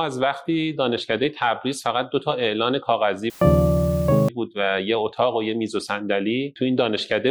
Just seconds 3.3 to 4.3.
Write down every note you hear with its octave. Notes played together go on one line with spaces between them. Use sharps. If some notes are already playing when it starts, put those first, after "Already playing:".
D#2 C#3 F3 D5
C3 D#3 G#3 C#5